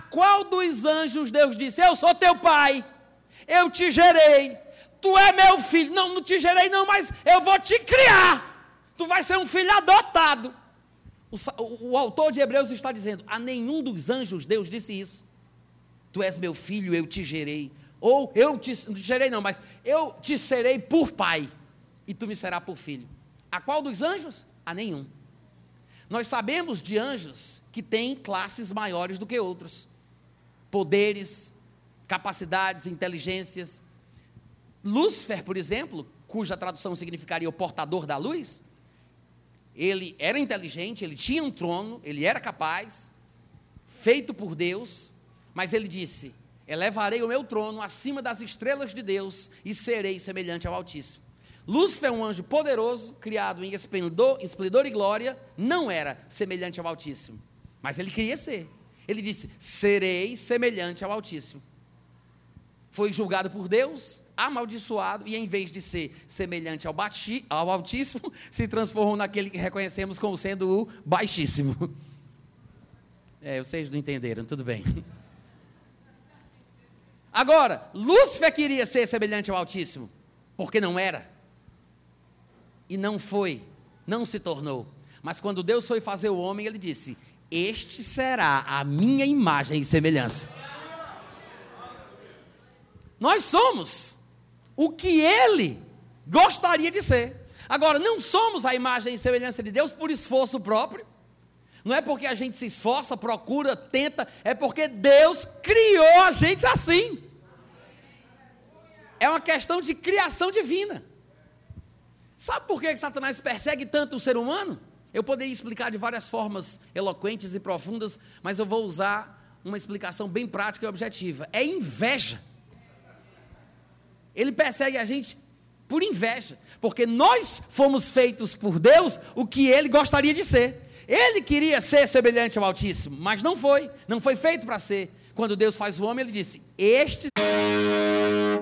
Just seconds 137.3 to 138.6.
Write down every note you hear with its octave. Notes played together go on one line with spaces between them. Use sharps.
G#3 D#4